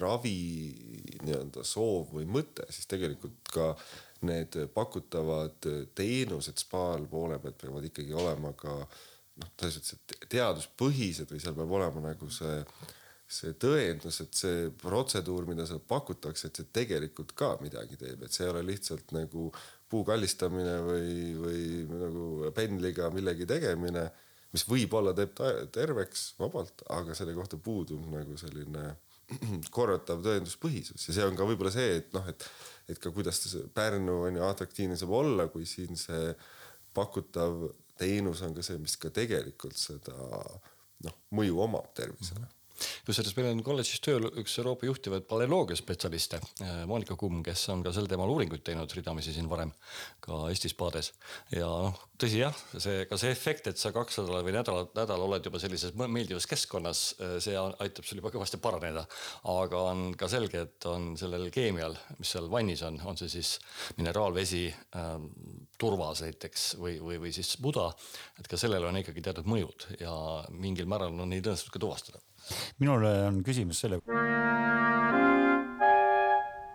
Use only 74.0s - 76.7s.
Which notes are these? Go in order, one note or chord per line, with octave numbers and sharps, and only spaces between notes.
A#2 D3 A3 A#3
G3 B3 C#4 F4 C5 F5
G4 D5 F5 G#5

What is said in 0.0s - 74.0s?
ravi nii-öelda soov või mõte, siis tegelikult ka need pakutavad teenused spaal poole pealt peavad ikkagi olema ka noh, mõttes teaduspõhised või seal peab olema nagu see see tõendus, et see protseduur, mida seal pakutakse, et see tegelikult ka midagi teeb, et see ei ole lihtsalt nagu puu kallistamine või, või nagu pendliga millegi tegemine mis võib-olla teeb terveks vabalt, aga selle kohta puudub nagu selline korratav tõenduspõhisus ja see on ka võib-olla see, et noh, et, et ka kuidas see Pärnu on ju atraktiivne saab olla, kui siin see pakutav teenus on ka see, mis ka tegelikult seda noh, mõju omab tervisele mm. -hmm kusjuures meil on kolledžis tööl üks Euroopa juhtivaid paleoloogia spetsialiste, äh, Monika Kumm, kes on ka sel teemal uuringuid teinud ridamisi siin varem ka Eesti spaades. ja noh, tõsi jah, see ka see efekt, et sa kaks nädalat või nädala, nädal oled juba sellises meeldivas keskkonnas, äh, see aitab sul juba kõvasti paraneda. aga on ka selge, et on sellel keemial, mis seal vannis on, on see siis mineraalvesi ähm,, turvas näiteks või, või, või siis muda. et ka sellel on ikkagi teatud mõjud ja mingil määral on neid õnnestunud ka tuvastada minul on küsimus selle